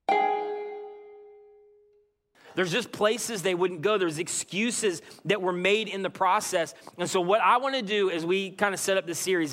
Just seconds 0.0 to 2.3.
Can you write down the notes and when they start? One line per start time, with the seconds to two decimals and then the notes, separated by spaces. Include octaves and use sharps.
0.09 G#4 G5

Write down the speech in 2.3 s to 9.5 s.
There's just places they wouldn't go. There's excuses that were made in the process. And so, what I want to do as we kind of set up this series